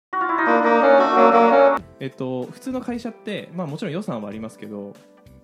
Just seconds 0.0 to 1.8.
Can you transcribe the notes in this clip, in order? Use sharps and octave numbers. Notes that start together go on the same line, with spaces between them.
F#4
F4
E4
D#4
A#3 D4
A#3 D#4
C#4 D4
A3 F#4
F#3 A#3
F#3 A#3
C#4